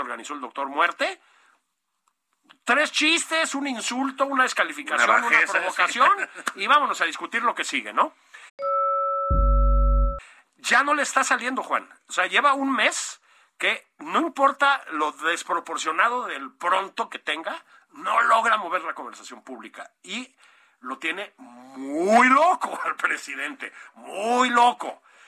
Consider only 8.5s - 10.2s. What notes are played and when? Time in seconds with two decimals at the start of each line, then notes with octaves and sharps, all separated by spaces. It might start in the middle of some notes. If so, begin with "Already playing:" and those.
8.59 C#5 E6
9.31 G1